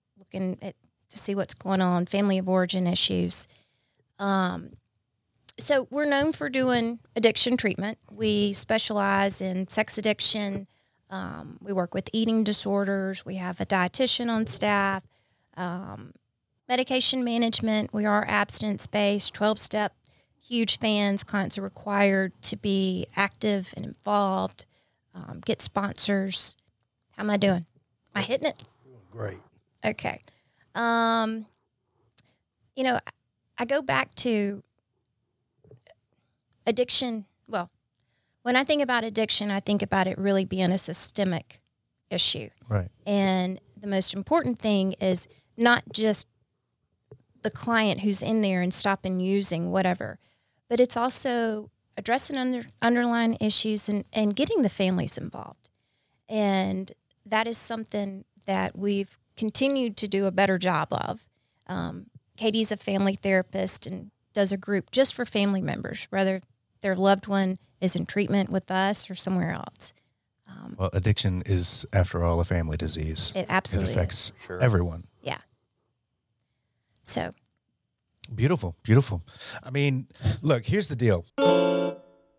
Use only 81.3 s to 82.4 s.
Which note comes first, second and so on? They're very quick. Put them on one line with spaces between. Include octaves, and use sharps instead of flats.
C#4 A4 F3 E4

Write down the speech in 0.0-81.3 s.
looking at to see what's going on, family of origin issues. Um, so we're known for doing addiction treatment. We specialize in sex addiction. Um, we work with eating disorders. We have a dietitian on staff. Um, medication management. We are abstinence based, 12 step, huge fans. Clients are required to be active and involved, um, get sponsors. How am I doing? Am I hitting it? Great. Okay. Um, you know, I go back to addiction. Well, when I think about addiction, I think about it really being a systemic issue. Right. And the most important thing is not just the client who's in there and stopping using whatever, but it's also addressing under, underlying issues and, and getting the families involved. And that is something that we've continued to do a better job of. Um, Katie's a family therapist and does a group just for family members, whether their loved one is in treatment with us or somewhere else. Um, well, addiction is, after all, a family disease. It absolutely it affects Sure. everyone. Yeah. So Beautiful, beautiful. I mean, look, here's the deal.